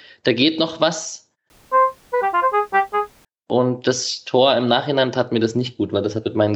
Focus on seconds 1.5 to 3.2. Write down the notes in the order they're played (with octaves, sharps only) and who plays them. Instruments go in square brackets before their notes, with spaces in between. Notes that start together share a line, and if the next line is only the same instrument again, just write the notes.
[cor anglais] C5
B4
G4
F4
C5
G#4
G4
G#4